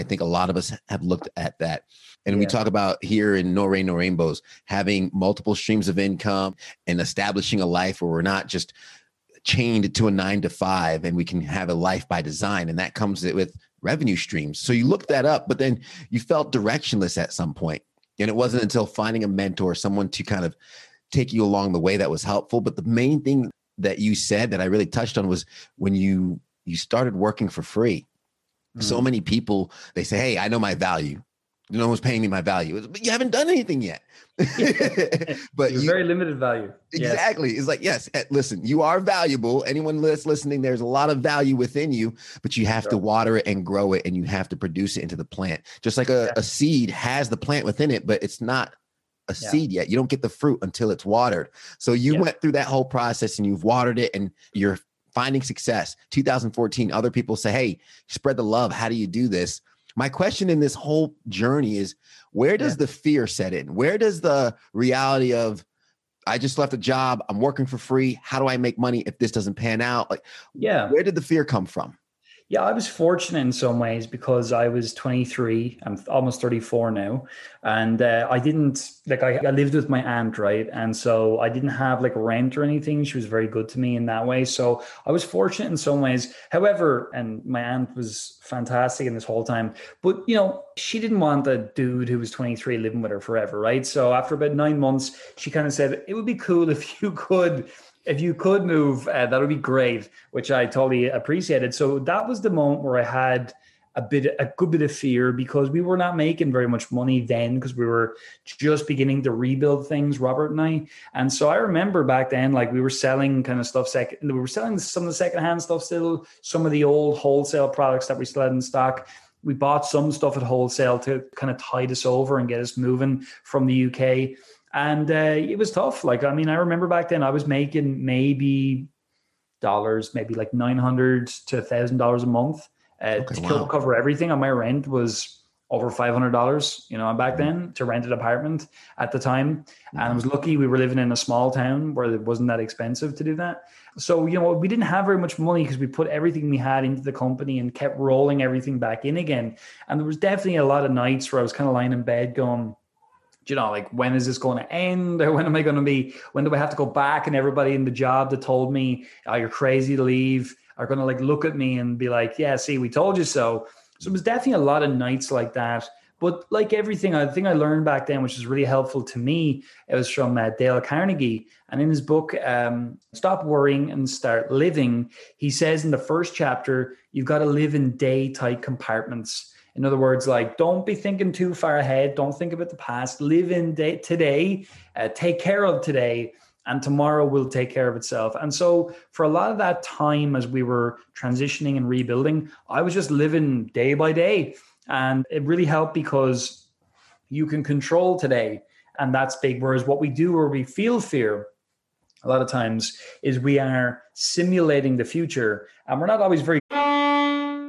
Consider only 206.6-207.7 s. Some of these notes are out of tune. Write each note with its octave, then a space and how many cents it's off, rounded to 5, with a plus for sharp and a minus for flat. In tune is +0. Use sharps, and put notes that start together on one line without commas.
D4 -35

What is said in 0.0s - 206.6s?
I think a lot of us have looked at that. And yeah. we talk about here in No Rain, No Rainbows, having multiple streams of income and establishing a life where we're not just chained to a nine to five and we can have a life by design. And that comes with revenue streams. So you looked that up, but then you felt directionless at some point. And it wasn't until finding a mentor, someone to kind of take you along the way that was helpful. But the main thing that you said that I really touched on was when you you started working for free. Mm-hmm. So many people they say, "Hey, I know my value. No one's paying me my value." But you haven't done anything yet. but you, very limited value. Exactly. Yes. It's like, yes, eh, listen, you are valuable. Anyone that's listening, there's a lot of value within you, but you have sure. to water it and grow it and you have to produce it into the plant. Just like a, yeah. a seed has the plant within it, but it's not a yeah. seed yet. You don't get the fruit until it's watered. So you yeah. went through that whole process and you've watered it and you're finding success. 2014, other people say, hey, spread the love. How do you do this? My question in this whole journey is where does yeah. the fear set in? Where does the reality of I just left a job, I'm working for free, how do I make money if this doesn't pan out? Like yeah. Where did the fear come from? Yeah, I was fortunate in some ways because I was 23. I'm almost 34 now, and uh, I didn't like I, I, lived with my aunt, right? And so I didn't have like rent or anything. She was very good to me in that way. So I was fortunate in some ways. However, and my aunt was fantastic in this whole time, but you know she didn't want a dude who was 23 living with her forever, right? So after about nine months, she kind of said it would be cool if you could if you could move, uh, that would be great, which I totally appreciated. So that was the moment where I had a bit, a good bit of fear because we were not making very much money then because we were just beginning to rebuild things, Robert and I. And so I remember back then, like we were selling kind of stuff second, we were selling some of the secondhand stuff still, some of the old wholesale products that we still had in stock. We bought some stuff at wholesale to kind of tide us over and get us moving from the UK and uh, it was tough. Like, I mean, I remember back then I was making maybe dollars, maybe like nine hundred to thousand dollars a month uh, okay, to wow. cover everything. On my rent was over five hundred dollars. You know, back mm-hmm. then to rent an apartment at the time, and I was lucky we were living in a small town where it wasn't that expensive to do that. So you know, we didn't have very much money because we put everything we had into the company and kept rolling everything back in again. And there was definitely a lot of nights where I was kind of lying in bed going you know, like when is this going to end? Or when am I going to be, when do I have to go back? And everybody in the job that told me, oh, you're crazy to leave are going to like look at me and be like, yeah, see, we told you so. So it was definitely a lot of nights like that. But like everything, I think I learned back then, which was really helpful to me, it was from uh, Dale Carnegie. And in his book, um, Stop Worrying and Start Living, he says in the first chapter, you've got to live in day tight compartments. In other words, like don't be thinking too far ahead. Don't think about the past. Live in day, today. Uh, take care of today, and tomorrow will take care of itself. And so, for a lot of that time, as we were transitioning and rebuilding, I was just living day by day, and it really helped because you can control today, and that's big. Whereas what we do, where we feel fear, a lot of times is we are simulating the future and we're not always very